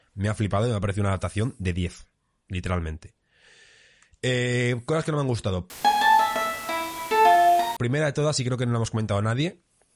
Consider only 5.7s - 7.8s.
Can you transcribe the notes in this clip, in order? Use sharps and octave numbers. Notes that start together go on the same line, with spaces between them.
G#5
A5
E5
E5
E4
A4
F4
A#5